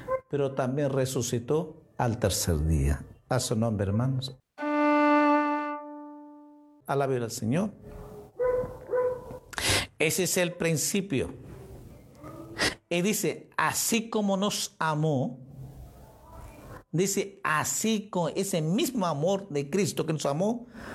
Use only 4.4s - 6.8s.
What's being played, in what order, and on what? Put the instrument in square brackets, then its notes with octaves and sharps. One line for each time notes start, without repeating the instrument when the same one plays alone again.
[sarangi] D4